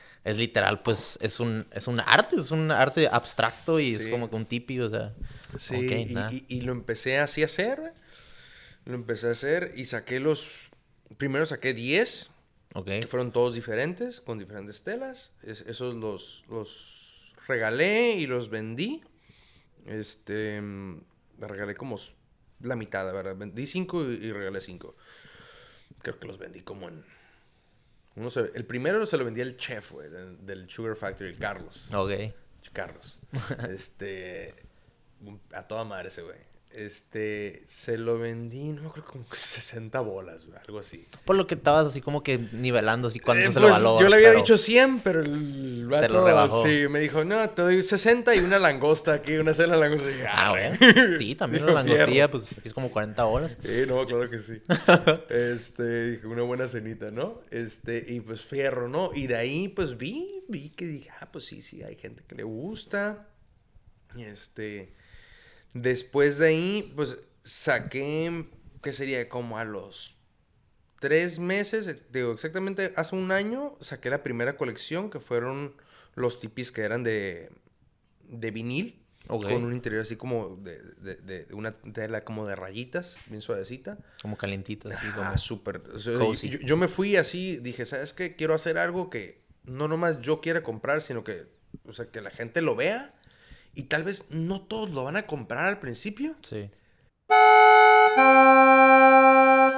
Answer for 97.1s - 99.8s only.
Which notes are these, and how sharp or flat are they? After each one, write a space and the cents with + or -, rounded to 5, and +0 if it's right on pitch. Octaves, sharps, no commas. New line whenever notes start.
A4 -40 F#5 +0
C4 +30 G5 +10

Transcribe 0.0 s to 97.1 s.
es literal, pues es un, es un arte, es un arte abstracto y es como que un tipi, o sea. Sí, y, nada. y- y lo empecé así a hacer. Lo empecé a hacer y saqué los... Primero saqué 10, Ok, que fueron todos diferentes, con diferentes telas. Es- esos los, los regalé y los vendí. Este... mm, Regalé como la mitad, verdad. Vendí 5 y, y regalé 5. Creo que los vendí como en... No sé, el primero se lo vendí al chef, güey, del, del Sugar Factory, el Carlos. ok. Carlos. este. A toda madre ese güey. Este. Se lo vendí, no me acuerdo, como 60 bolas, güey, algo así. Por lo que estabas así como que nivelando así cuánto Eh, se pues, lo valora. Yo le había pero- dicho 100, pero el vato, lo rebajó. Sí, me dijo, no, te doy 60 y una langosta aquí, una cena de langosta. Y dije, Ah, "Arre". bueno. Sí, también Dijo, langostilla, pues aquí es como 40 horas. Sí, no, claro que sí. este, dije, una buena cenita, ¿no? Este, y pues fierro, ¿no? Y de ahí, pues vi, vi que dije, ah, pues sí, sí, hay gente que le gusta. Y este, después de ahí, pues saqué, ¿qué sería? Como a los tres meses, digo, exactamente hace un año, saqué la primera colección, que fueron los tipis que eran de, de vinil. Con un interior así como de, de, de una tela como de rayitas, bien suavecita. Como calientita, así como. Ah, súper. o sea, cozy. yo, yo me fui así, dije, ¿sabes qué? Quiero hacer algo que no nomás yo quiera comprar, sino que, o sea, que la gente lo vea. Y tal vez no todos lo van a comprar al principio, Sí,